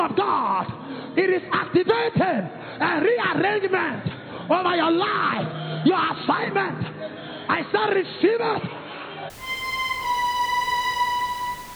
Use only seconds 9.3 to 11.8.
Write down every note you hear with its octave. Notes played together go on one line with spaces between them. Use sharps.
C6
B5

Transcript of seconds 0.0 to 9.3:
of God it is activating a rearrangement over your life, your assignment. I shall receive it.